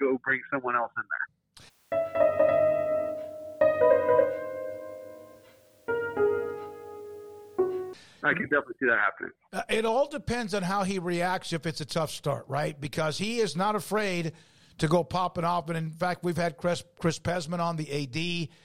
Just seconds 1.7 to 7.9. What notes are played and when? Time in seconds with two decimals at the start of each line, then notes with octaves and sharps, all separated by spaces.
1.92 E5
2.15 E5
2.20 D#5
2.39 D#5
2.49 E5
3.61 D#5
3.81 B4
3.90 C5
4.08 B4
4.18 C5
5.88 A#4
6.17 G#4
7.58 F#4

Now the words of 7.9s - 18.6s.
I can definitely see that happening. Uh, it all depends on how he reacts if it's a tough start, right? Because he is not afraid to go popping off. And in fact, we've had Chris, Chris Pezman on the AD.